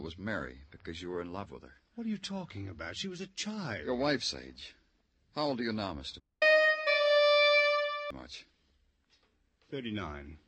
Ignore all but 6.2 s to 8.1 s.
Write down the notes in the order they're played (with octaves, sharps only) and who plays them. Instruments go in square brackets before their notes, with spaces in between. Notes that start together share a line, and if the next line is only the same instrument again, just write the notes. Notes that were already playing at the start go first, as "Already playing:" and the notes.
[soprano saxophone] D#5
D5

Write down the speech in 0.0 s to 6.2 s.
It was Mary, because you were in love with her. What are you talking about? She was a child. Your wife's age. How old are you now, Mr.